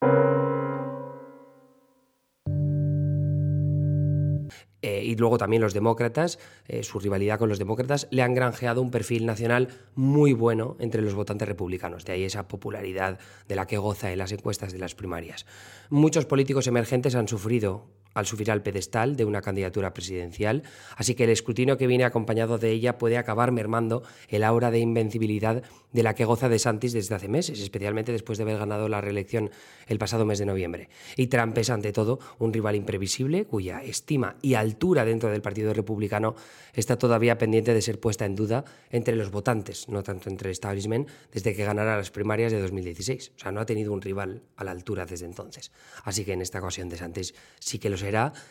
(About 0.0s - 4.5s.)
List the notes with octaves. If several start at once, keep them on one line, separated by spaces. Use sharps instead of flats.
C#3 C4 A#4 B4 C#5
G2 D3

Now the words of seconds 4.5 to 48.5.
eh, y luego también los demócratas, eh, su rivalidad con los demócratas, le han granjeado un perfil nacional muy bueno entre los votantes republicanos. De ahí esa popularidad de la que goza en las encuestas de las primarias. Muchos políticos emergentes han sufrido al subir al pedestal de una candidatura presidencial, así que el escrutinio que viene acompañado de ella puede acabar mermando el aura de invencibilidad de la que goza de Santis desde hace meses, especialmente después de haber ganado la reelección el pasado mes de noviembre. Y Trump es, ante todo, un rival imprevisible cuya estima y altura dentro del Partido Republicano está todavía pendiente de ser puesta en duda entre los votantes, no tanto entre el establishment, desde que ganara las primarias de 2016. O sea, no ha tenido un rival a la altura desde entonces. Así que en esta ocasión de Santis sí que lo será